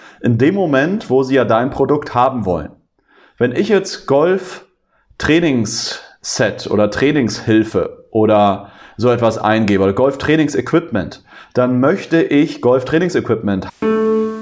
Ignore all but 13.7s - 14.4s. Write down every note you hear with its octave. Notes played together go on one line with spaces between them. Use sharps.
A3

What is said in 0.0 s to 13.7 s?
in dem Moment, wo sie ja dein Produkt haben wollen. Wenn ich jetzt Golf Trainingsset oder Trainingshilfe oder so etwas eingebe oder Golf Trainingsequipment, dann möchte ich Golf Trainingsequipment